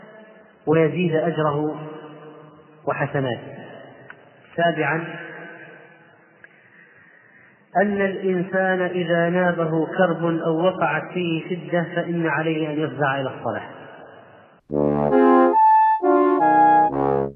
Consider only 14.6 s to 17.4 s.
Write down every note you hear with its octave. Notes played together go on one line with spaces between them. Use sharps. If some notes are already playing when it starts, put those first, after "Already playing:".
D2
C4 F4 G#4
A5
D4 F4 F#4
B1 D#3 D#4 F5 G#5
C#2